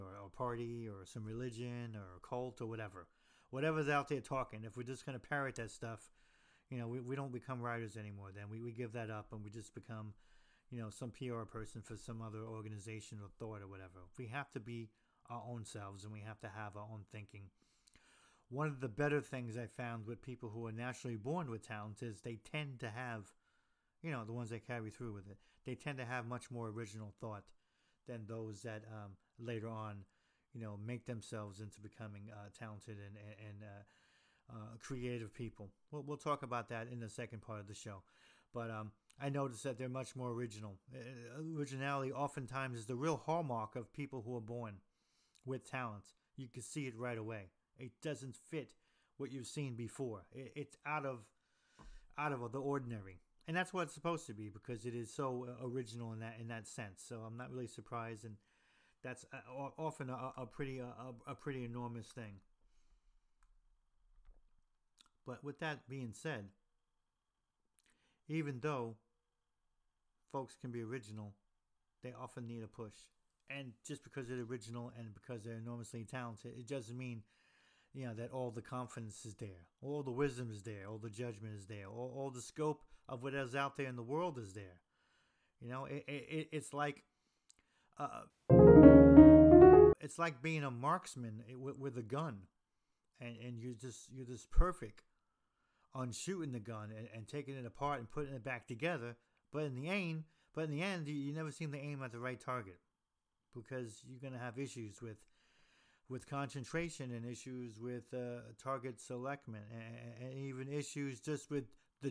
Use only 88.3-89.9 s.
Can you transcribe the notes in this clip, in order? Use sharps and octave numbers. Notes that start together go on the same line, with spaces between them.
D#2 C#3 F3 C5
G#4
A#4
D#4
C#4
D#4
F4
F#4
G#4